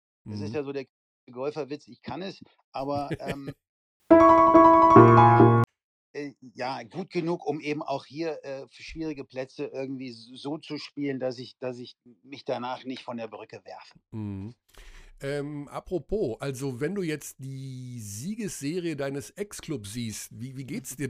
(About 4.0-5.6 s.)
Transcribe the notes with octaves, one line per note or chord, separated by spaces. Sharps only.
E4 B5
C#6
B5
C#6
B5
E4 C#6
B5
C#6
B5
C#6
A#2 B5
C#6
G#5 B5
A#2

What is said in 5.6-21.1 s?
äh, ja, gut genug, um eben auch hier äh, für schwierige Plätze irgendwie so zu spielen, dass ich, dass ich mich danach nicht von der Brücke werfe. Mhm. Ähm, apropos, also wenn du jetzt die Siegesserie deines Ex-Clubs siehst, wie, wie geht's dir